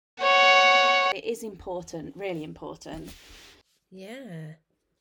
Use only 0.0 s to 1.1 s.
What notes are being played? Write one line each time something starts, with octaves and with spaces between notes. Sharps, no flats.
C#5 F#5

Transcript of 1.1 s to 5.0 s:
It is important, really important. Yeah.